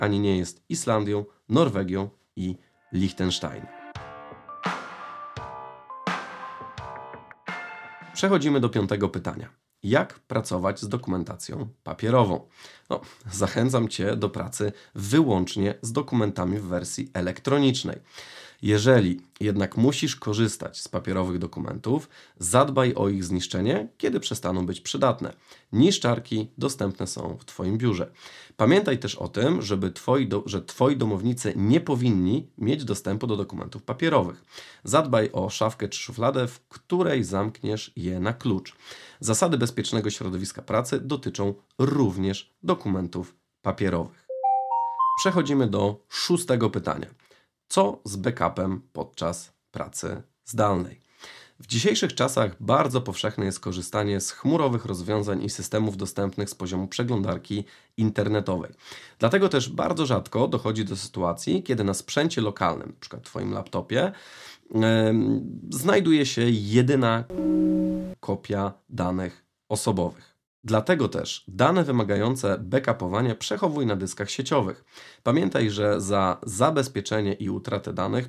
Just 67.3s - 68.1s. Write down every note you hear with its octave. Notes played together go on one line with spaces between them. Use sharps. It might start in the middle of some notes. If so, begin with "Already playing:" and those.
Already playing: F#3
D#4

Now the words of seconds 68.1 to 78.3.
kopia danych osobowych. Dlatego też dane wymagające backupowania przechowuj na dyskach sieciowych. Pamiętaj, że za zabezpieczenie i utratę danych